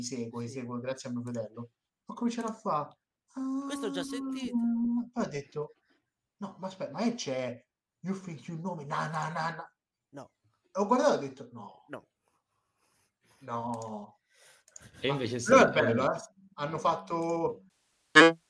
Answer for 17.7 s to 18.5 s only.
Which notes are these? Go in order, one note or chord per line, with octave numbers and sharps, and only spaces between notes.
D#3
E3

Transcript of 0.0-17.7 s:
seguo li seguo grazie a mio fratello ho cominciato a fare Questo ho già sentito. poi ho detto no ma aspetta ma c'è You Think You Know Me na na na na No. E ho guardato e ho detto no No. no E invece sì, però è bello, eh. Hanno fatto,